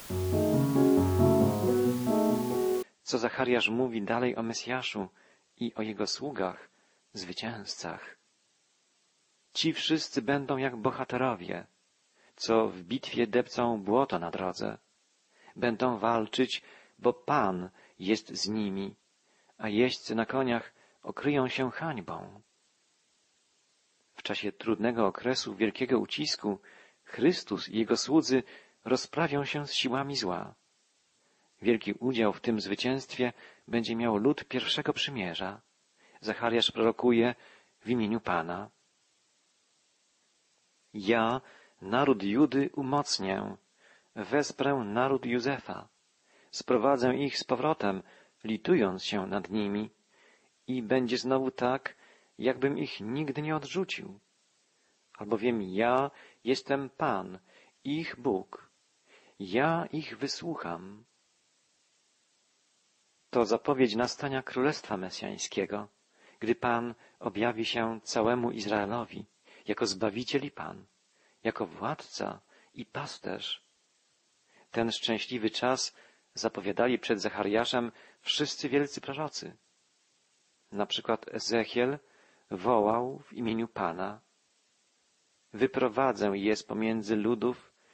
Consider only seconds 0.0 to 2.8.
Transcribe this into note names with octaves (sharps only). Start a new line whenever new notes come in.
F#2
D#3 A3 D#4 G#4
C#3
G#3 C#4 F#4
F#2
C#3 F#3 A3 E4
G#2
F#3
B3
B2
A3 D#4 G#4
B2
G#3 B3 F#4